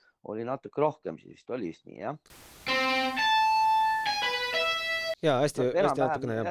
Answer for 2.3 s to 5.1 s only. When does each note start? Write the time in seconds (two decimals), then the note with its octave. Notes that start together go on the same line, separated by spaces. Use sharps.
2.68 C4
3.18 A5
4.06 G#5
4.22 B4
4.54 E5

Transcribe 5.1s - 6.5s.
ja hästi no,, hästi natukene, jah.